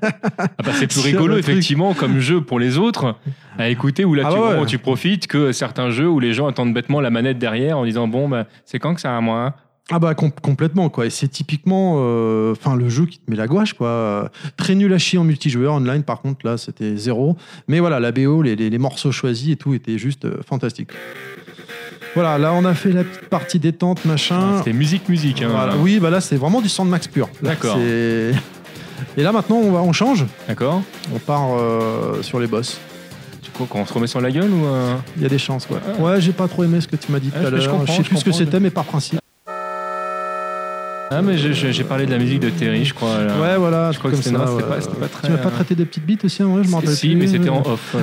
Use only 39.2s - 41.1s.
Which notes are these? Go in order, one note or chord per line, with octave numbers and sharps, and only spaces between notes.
F#3 A4 D#5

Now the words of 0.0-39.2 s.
Ah bah, C'est plus rigolo, effectivement, comme jeu pour les autres à écouter où là, Ah tu, ouais, profites que certains jeux où les gens attendent bêtement la manette derrière en disant Bon, bah, c'est quand que ça à moi hein? Ah bah com- complètement quoi. Et c'est typiquement, euh, enfin le jeu qui te met la gouache quoi. Très nul à chier en multijoueur online. Par contre là c'était zéro. Mais voilà la BO, les, les- les morceaux choisis et tout étaient juste euh, fantastiques. Voilà, là on a fait la petite partie détente machin. C'était musique, musique. hein. Voilà. Oui, bah là c'est vraiment du Sandmax pur. D'accord. c'est- Et là maintenant on, va, on change, D'accord on part euh, sur les boss. Tu crois qu'on se remet sur la gueule ou. euh Il y a des chances ouais. Ah. Ouais, j'ai pas trop aimé ce que tu m'as dit tout Ah, à je- je l'heure. comprends, sais je plus ce que c'était, mais par principe.